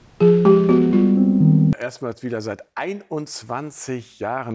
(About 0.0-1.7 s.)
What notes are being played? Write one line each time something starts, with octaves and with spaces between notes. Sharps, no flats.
F3 G#4
G#3 G4
B3 F#4
G3 F4
C4
D#3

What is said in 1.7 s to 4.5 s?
erstmals wieder seit 21 Jahren